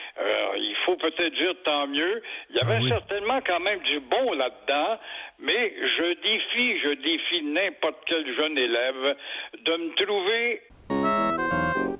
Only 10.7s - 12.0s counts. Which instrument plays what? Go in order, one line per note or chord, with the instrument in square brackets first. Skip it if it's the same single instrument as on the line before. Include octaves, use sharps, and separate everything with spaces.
[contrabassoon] C#2 [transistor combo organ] G#3 C#5 A#5
[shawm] E5
[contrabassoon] E2
[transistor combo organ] F#4 [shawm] C5
[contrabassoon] B1 [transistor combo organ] E2 C#5 F5
[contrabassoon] F#1 [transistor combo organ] G4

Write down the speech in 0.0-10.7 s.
Euh, il faut peut-être dire tant mieux. Il y avait Ah oui. certainement quand même du bon là-dedans, mais je défie, je défie n'importe quel jeune élève de me trouver,